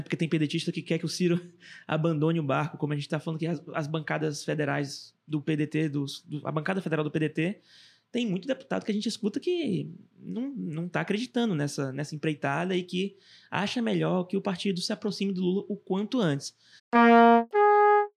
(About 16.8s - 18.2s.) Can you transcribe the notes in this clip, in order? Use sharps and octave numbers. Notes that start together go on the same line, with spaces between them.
A#3
G#4